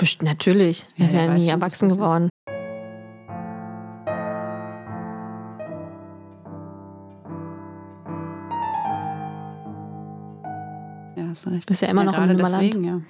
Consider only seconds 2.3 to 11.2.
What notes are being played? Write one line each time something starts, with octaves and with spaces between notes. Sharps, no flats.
A2 F3 C#5
A2 F3
A2 F3 D#5
A2 F3
D#5
G2 E3 E5
G2 E3
G2 E3
G2 E3
A#5
A5
G#5
G#2 D#3 G5
G#2 D#3
G#2 D#3 F#5